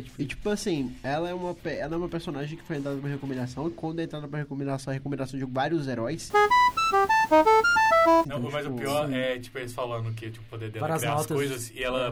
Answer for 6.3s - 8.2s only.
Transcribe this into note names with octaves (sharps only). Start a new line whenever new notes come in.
G#4
B5
E6
G4
A5
D#4
A4
F6
A5
E5
E4